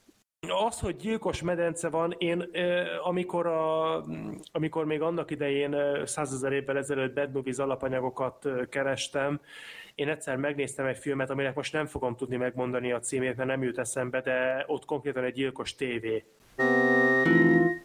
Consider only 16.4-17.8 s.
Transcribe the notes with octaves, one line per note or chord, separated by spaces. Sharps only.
C3 B3 A#6
F1 E3 F4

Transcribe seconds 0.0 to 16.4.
az, hogy gyilkos medence van, én amikor, a, amikor még annak idején százezer évvel ezelőtt Bad Movies alapanyagokat kerestem, én egyszer megnéztem egy filmet, aminek most nem fogom tudni megmondani a címét, mert nem jut eszembe, de ott konkrétan egy gyilkos tévé